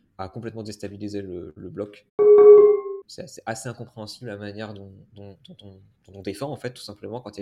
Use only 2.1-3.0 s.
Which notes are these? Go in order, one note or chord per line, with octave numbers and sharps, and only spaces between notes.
G#4
G#4
G#4
G4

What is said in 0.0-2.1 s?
a complètement déstabilisé le, bloc.